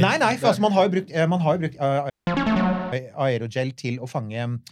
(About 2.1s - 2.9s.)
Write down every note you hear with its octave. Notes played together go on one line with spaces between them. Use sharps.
F3
C#4
A3
F#3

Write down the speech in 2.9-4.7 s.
aerogel til å fange